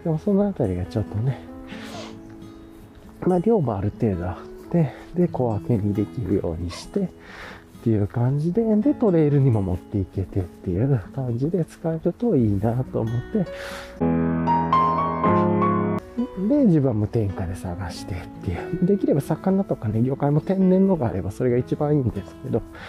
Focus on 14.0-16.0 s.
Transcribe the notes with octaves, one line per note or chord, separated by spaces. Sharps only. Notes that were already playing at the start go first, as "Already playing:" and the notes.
Already playing: E2 E3 G#3
A#5
C6
C#6
G#2 F3 G#3 C6
C#6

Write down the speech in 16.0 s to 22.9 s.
で、自分は無添加で探してっていう。できれば魚とかね、魚介も天然のがあればそれが一番いいんですけど、